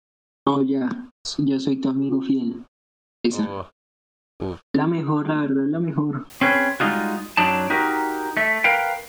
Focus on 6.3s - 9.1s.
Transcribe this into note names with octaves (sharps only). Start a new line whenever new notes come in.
C4 C#4 G#4 B4
G3 G#3 D#4 F4 F#4
F#2 F#3 D4 D#4 A5
D#4 F#4 G4 A#4
A3 E5
A#4 B4 F5 G5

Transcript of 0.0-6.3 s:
No, ya. Yo soy tu amigo fiel. Esa. Oh, La mejor, la verdad, la mejor.